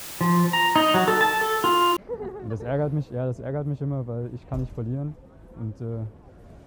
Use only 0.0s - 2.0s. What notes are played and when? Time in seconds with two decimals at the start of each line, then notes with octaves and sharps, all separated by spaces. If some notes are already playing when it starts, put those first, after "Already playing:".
0.21 F3
0.53 A#5
0.76 D#4
0.94 F#3
1.08 A4
1.21 A5
1.41 A4
1.64 F4